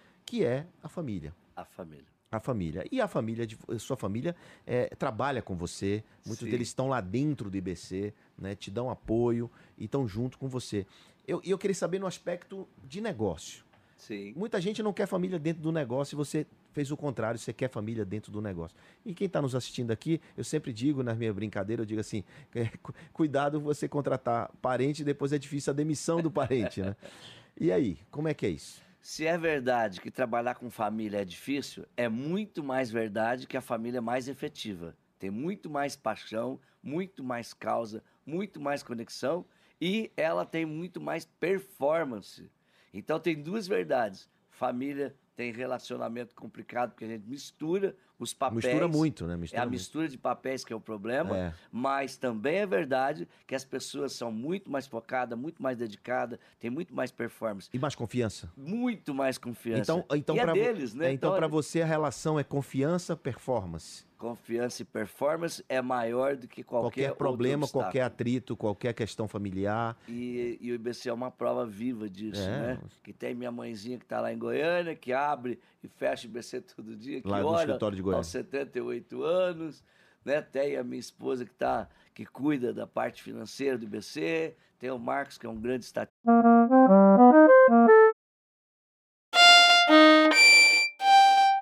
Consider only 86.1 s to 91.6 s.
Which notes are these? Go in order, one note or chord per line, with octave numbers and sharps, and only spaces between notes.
A#3
A#3
C4
G3
B3
D#4
C5
A#3
A4
F5
D#4
D7
G5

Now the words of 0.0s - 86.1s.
que é a família A família. a família. E a família, de, sua família é, trabalha com você. Muitos Sim. deles estão lá dentro do IBC, né? Te dão apoio e estão junto com você. Eu, e eu queria saber no aspecto de negócio. Sim. Muita gente não quer família dentro do negócio e você fez o contrário, você quer família dentro do negócio. E quem está nos assistindo aqui, eu sempre digo nas minhas brincadeiras, eu digo assim, é, cu- cuidado você contratar parente, depois é difícil a demissão do parente, né? E aí, como é que é isso? Se é verdade que trabalhar com família é difícil, é muito mais verdade que a família é mais efetiva. Tem muito mais paixão, muito mais causa, muito mais conexão e ela tem muito mais performance. Então tem duas verdades: família tem relacionamento complicado porque a gente mistura os papéis. Mistura muito, né? Mistura é a muito. mistura de papéis que é o problema, É. mas também é verdade que as pessoas são muito mais focadas, muito mais dedicadas, tem muito mais performance, E mais confiança. muito mais confiança. Então, então e é deles, né? então Então, para você a relação é confiança, performance. Confiança e performance é maior do que qualquer, Qualquer, problema, qualquer atrito, qualquer questão familiar. E, e o IBC é uma prova viva disso, É. né? Que tem minha mãezinha que está lá em Goiânia, que abre e fecha o IBC todo dia, que Lá no escritório de Goiânia. aos 78 anos, né? Tem a minha esposa que tá, que cuida da parte financeira do IBC, tem o Marcos, que é um grande